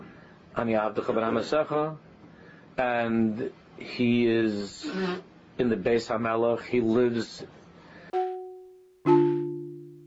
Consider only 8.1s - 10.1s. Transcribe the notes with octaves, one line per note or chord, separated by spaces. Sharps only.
F#4 F#5
D3 D4 F4 A5